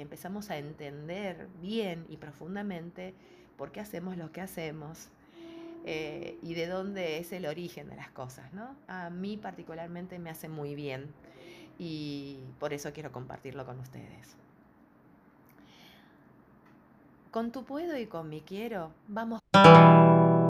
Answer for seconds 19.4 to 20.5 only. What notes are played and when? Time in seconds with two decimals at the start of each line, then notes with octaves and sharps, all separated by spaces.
19.54 G3
19.64 E3
19.74 B2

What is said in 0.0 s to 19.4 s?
empezamos a entender bien y profundamente por qué hacemos lo que hacemos eh, y de dónde es el origen de las cosas, ¿no? A mí particularmente me hace muy bien y por eso quiero compartirlo con ustedes. Con tu puedo y con mi quiero, vamos